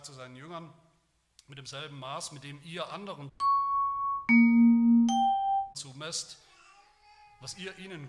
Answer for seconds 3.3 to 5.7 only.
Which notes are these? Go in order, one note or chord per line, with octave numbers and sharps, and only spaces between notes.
C#6
A#3
G5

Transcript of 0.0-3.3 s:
zu seinen Jüngern, mit demselben Maß, mit dem ihr anderen